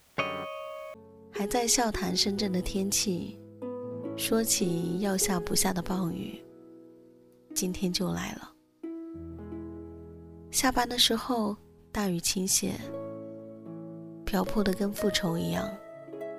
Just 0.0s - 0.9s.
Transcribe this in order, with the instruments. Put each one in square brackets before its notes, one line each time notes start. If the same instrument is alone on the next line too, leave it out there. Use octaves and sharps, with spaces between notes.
[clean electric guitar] F#2 D3 G3 C#5 D#5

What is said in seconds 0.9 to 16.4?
还在笑谈深圳的天气。说起要下不下的暴雨，今天就来了。下班的时候，大雨倾泻，瓢泼的跟复仇一样。